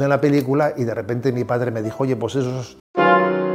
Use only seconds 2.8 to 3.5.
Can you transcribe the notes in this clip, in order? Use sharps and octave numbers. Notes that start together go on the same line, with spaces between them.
D#3 F#3 C#4 F4 G#4 B4